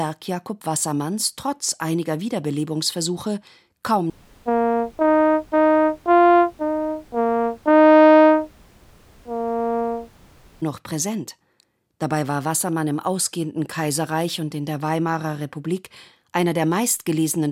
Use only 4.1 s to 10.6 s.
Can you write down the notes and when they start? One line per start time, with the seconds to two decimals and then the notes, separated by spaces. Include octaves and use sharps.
4.47 A#3
4.99 D#4
5.53 D#4
6.07 F4
6.60 D#4
7.14 A#3
7.67 D#4
9.28 A#3